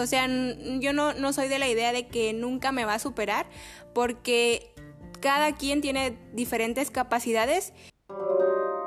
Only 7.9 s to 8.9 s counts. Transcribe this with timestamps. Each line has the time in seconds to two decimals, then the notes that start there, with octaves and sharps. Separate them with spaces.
8.09 G3
8.19 F#3
8.29 F4
8.39 D#4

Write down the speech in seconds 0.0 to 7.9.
O sea, yo no, no soy de la idea de que nunca me va a superar porque cada quien tiene diferentes capacidades